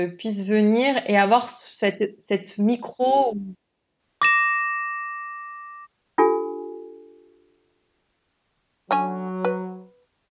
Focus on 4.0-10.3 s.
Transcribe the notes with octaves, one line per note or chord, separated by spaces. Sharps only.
D6 A#6 E7
D4 F4 G4 A4 G#5
D3 F#3 C#4 G#5
B4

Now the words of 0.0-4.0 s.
puissent venir et avoir cette, cette micro